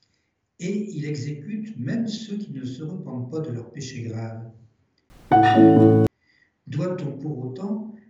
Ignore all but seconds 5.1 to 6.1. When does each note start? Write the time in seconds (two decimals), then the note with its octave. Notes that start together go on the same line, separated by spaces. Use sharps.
5.31 A2 F#5
5.54 E3 A3 C#4 E4
5.76 A2